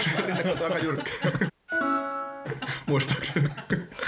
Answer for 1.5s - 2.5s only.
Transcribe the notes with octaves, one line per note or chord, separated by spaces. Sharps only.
E4 F#6
C#4 E6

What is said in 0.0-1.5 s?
Rinnekot on aika jyrkkä,